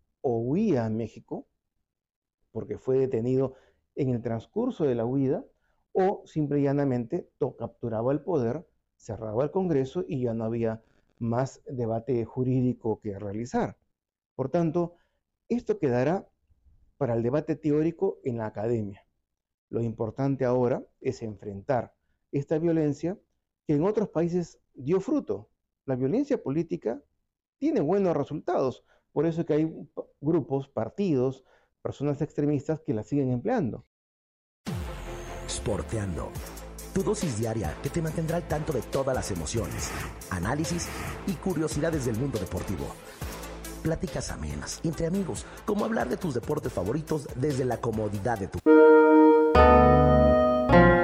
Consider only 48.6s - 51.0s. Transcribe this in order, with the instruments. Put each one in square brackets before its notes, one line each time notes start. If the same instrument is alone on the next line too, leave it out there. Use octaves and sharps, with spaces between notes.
[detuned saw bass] D#4 [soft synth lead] A#4
[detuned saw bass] D2 [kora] B3 A4 [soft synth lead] D#5
[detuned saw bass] B1 [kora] F3 C#4